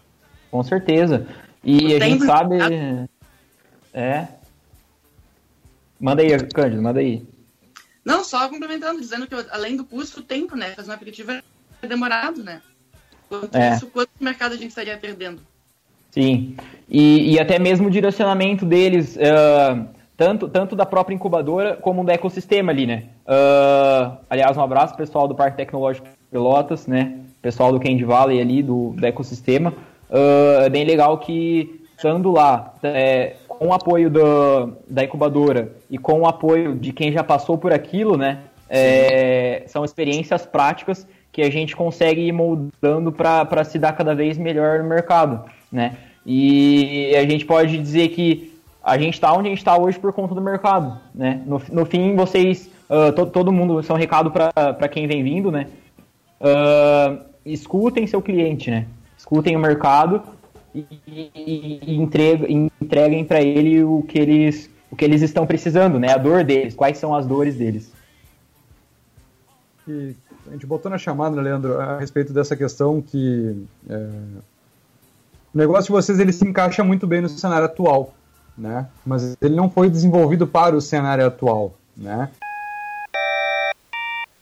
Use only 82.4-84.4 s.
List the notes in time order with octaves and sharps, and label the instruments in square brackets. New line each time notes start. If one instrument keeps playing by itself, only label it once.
[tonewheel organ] G#5
D5 E5 G5 D6 A#6
A#5 D6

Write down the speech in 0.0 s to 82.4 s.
Com certeza. E a gente sabe. É. Manda aí, Cândido, manda aí. Não, só complementando, dizendo que além do custo, o tempo, né? Fazer um aplicativo é demorado, né? Quanto é. isso, quanto mercado a gente estaria perdendo? Sim. E, e até mesmo o direcionamento deles, uh, tanto, tanto da própria incubadora como do ecossistema ali, né? Uh, aliás, um abraço pessoal do Parque Tecnológico Pelotas, né? Pessoal do Candy Valley ali, do, do ecossistema. Uh, é bem legal que, estando lá, é, com o apoio do, da incubadora e com o apoio de quem já passou por aquilo, né? É, são experiências práticas que a gente consegue ir moldando para se dar cada vez melhor no mercado, né? E a gente pode dizer que a gente está onde a gente está hoje por conta do mercado, né? No, no fim, vocês, uh, to, todo mundo, isso é um recado para quem vem vindo, né? Uh, escutem seu cliente, né? Escutem o mercado e, e, e entreguem, para ele o que eles o que eles estão precisando, né? A dor deles, quais são as dores deles. E a gente botou na chamada, né, Leandro, a respeito dessa questão que é, o negócio de vocês ele se encaixa muito bem no cenário atual, né? Mas ele não foi desenvolvido para o cenário atual, né?